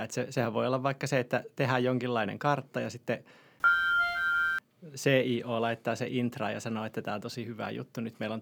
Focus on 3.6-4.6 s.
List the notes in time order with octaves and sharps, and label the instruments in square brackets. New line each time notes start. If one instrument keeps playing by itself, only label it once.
[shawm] G5 [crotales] F6
[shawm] F5
G5
G5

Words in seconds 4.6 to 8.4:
CIO laittaa se intra ja sanoo, että tämä on tosi hyvä juttu, nyt meillä on